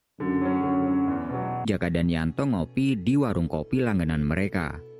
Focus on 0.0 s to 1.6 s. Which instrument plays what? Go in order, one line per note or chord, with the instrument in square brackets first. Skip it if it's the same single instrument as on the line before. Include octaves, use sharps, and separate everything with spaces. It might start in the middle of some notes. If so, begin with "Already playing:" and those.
[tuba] F#2 [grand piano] D3
[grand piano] F#3 C#4
[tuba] F#2 [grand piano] D3
[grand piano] F#3 C#4
E2
B2 F#3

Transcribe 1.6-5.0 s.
Jaka dan Yanto ngopi di warung kopi langganan mereka.